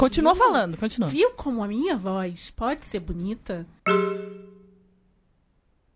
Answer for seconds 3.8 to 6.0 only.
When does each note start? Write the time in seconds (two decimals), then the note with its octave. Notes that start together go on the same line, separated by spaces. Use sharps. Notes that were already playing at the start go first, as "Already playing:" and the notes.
3.86 F#3 G4 G#4 C6